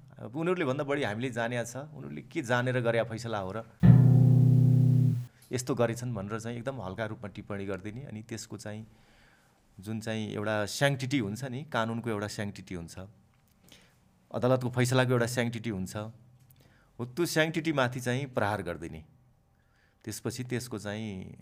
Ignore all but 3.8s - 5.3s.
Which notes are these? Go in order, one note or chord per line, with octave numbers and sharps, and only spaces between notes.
B2 D#3 F3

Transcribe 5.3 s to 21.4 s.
यस्तो गरेछन् भनेर चाहिँ एकदम हल्का रूपमा टिप्पणी गरिदिने अनि त्यसको चाहिँ जुन चाहिँ एउटा स्याङ्टिटी हुन्छ नि कानुनको एउटा स्याङ्टिटी हुन्छ। अदालतको फैसलाको एउटा स्याङ्टिटी हुन्छ। हो त्यो स्याङ्टिटीमाथि चाहिँ प्रहार गरिदिने। त्यसपछि त्यसको चाहिँ